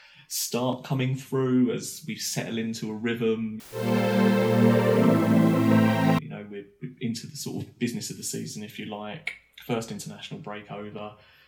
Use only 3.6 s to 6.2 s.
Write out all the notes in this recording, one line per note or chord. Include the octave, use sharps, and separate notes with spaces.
A#2 G3 A#3 A4 C5
A#4 D5
A2 E3 A3 C4 C5 E5
G5 A#5
G5 A#5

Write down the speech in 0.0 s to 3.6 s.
start coming through as we settle into a rhythm.